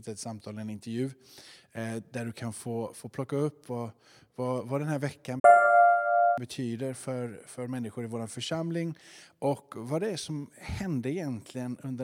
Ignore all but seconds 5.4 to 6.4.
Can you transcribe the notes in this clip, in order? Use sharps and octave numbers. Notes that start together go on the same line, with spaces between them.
D5 F5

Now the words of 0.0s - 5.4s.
det ett samtal, en intervju, där du kan få, få plocka upp vad, vad, vad den här veckan